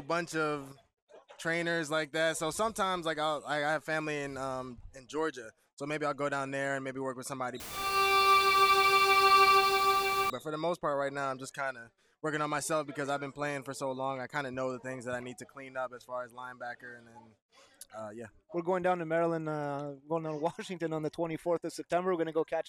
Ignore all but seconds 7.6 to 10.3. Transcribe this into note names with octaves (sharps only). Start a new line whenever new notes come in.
G4 D6